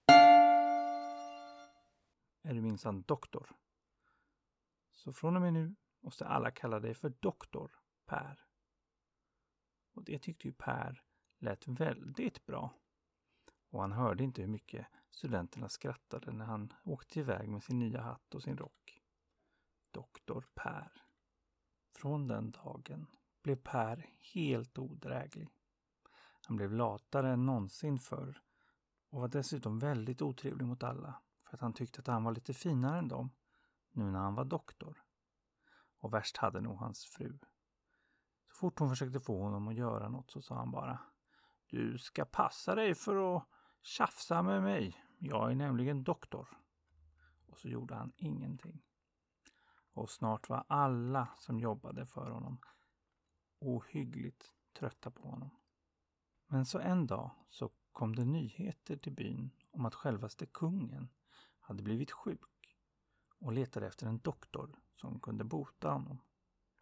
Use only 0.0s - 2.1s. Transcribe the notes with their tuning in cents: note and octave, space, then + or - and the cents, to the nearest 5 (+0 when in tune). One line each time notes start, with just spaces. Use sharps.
D4 -15 F5 +0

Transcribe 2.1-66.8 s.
är du minsann doktor. Så från och med nu måste alla kalla dig för doktor Per. Och det tyckte ju Per lät väldigt bra. Och han hörde inte hur mycket studenterna skrattade när han åkte iväg med sin nya hatt och sin rock. Doktor Per. Från den dagen blev Per helt odräglig. Han blev latare än någonsin förr och var dessutom väldigt otrevlig mot alla för att han tyckte att han var lite finare än dem nu när han var doktor. Och värst hade nog hans fru. Så fort hon försökte få honom att göra något så sa han bara Du ska passa dig för att tjafsa med mig. Jag är nämligen doktor. Och så gjorde han ingenting. Och snart var alla som jobbade för honom ohyggligt trötta på honom. Men så en dag så kom det nyheter till byn om att självaste kungen hade blivit sjuk och letade efter en doktor som kunde bota honom.